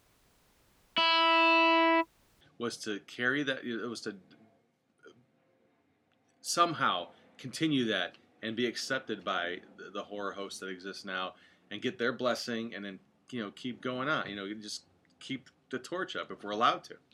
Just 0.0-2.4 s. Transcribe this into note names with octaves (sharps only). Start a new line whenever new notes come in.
E4